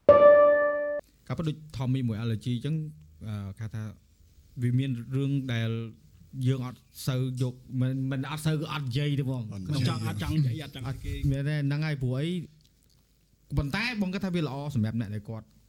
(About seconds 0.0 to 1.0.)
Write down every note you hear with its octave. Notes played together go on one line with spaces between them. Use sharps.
D5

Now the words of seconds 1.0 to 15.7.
កាប់ដូច Tommy មួយ allergy អញ្ចឹង អឺគេថាវាមានរឿងដែលយើងអត់សូវយកមិនមិនអត់សូវអត់និយាយទេបងអត់ក្នុងចង់អត់ចង់និយាយអត់ចង់ឲ្យគេមែនទេហ្នឹងហើយព្រោះអីប៉ុន្តែបងគាត់ថាវាល្អសម្រាប់អ្នកដែលគាត់